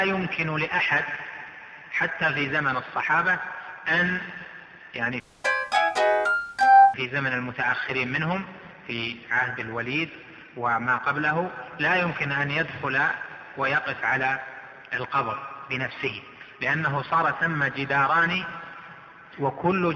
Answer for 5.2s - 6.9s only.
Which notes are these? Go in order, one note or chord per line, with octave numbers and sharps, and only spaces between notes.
C5 D5 G#5 B5
E4 F#5 G#5 D#6
D#4 F#4 G#4 B4
F6
C4 G5 G6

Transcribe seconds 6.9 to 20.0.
في زمن المتأخرين منهم في عهد الوليد وما قبله لا يمكن أن يدخل ويقف على القبر بنفسه. لأنه صار ثم جداران وكل